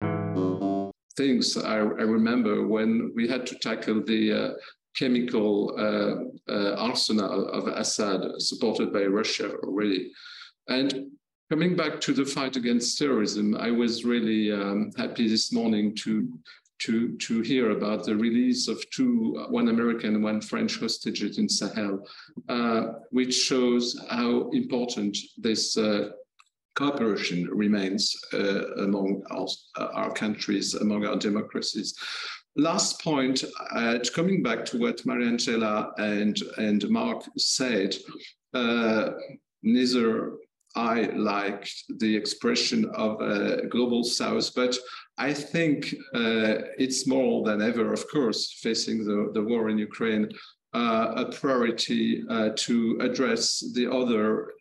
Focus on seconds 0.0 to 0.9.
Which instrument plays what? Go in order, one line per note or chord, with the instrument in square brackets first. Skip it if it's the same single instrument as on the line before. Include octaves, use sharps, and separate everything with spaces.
[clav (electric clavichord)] G#2 E3
[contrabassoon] F#2
G2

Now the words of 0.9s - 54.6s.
things I, I, remember when we had to tackle the uh, chemical uh, uh, arsenal of Assad, supported by Russia already. And coming back to the fight against terrorism, I was really um, happy this morning to to to hear about the release of two, one American and one French hostages in Sahel, uh, which shows how important this uh, cooperation remains uh, among our, our, countries, among our democracies. Last point, uh, coming back to what Mariangela and, and Mark said, uh, neither I like the expression of a global south, but I think uh, it's more than ever, of course, facing the, the war in Ukraine, uh, a priority uh, to address the other